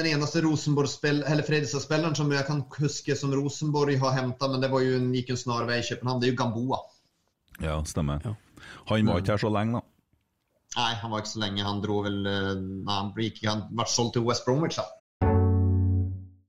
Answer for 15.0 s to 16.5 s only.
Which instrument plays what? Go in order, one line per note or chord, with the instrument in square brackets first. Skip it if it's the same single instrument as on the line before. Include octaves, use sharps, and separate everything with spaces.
[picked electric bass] F#2 F#3 A3